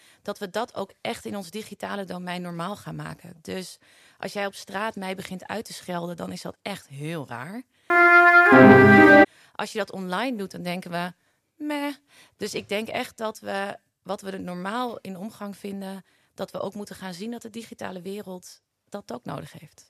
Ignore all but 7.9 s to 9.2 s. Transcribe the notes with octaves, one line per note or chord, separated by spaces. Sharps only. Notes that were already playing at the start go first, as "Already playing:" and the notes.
Already playing: F4
G#4
C3 C4 G4
G#2 G#3
D#4
D4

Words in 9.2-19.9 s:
Als je dat online doet, dan denken we, meh. Dus ik denk echt dat we, wat we normaal in omgang vinden, dat we ook moeten gaan zien dat de digitale wereld dat ook nodig heeft.